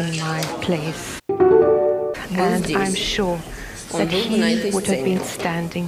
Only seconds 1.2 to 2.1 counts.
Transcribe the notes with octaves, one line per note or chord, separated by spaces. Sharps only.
G4
F#4
A4
D5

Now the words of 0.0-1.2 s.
in my place?